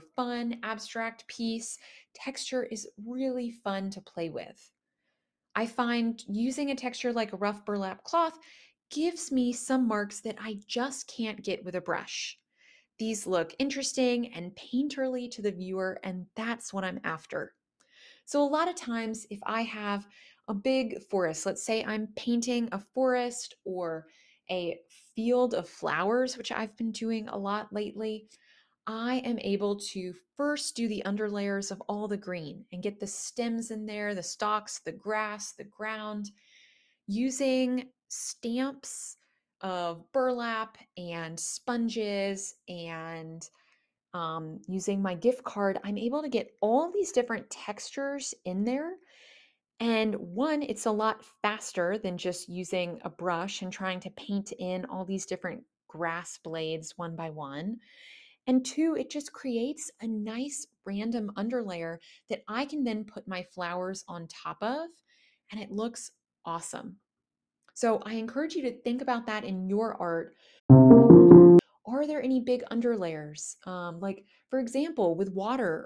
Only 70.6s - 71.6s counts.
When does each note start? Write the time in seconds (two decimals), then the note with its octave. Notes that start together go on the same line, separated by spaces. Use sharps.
70.69 C3
70.90 A#3
71.10 F3
71.31 F3